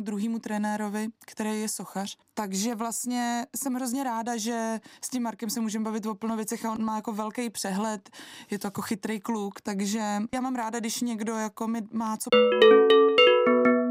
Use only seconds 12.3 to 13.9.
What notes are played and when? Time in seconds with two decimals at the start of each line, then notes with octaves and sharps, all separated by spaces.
12.32 A3 B4
12.52 F#4
12.62 A4
12.71 C#4
12.90 A4
13.08 A4
13.18 B4
13.27 F#4
13.47 B3
13.65 B3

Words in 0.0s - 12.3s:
druhému trenérovi, který je sochař. Takže vlastně jsem hrozně ráda, že s tím Markem se můžeme bavit o plno věcech a on má jako velký přehled, je to jako chytrý kluk, takže já mám ráda, když někdo jako mi má co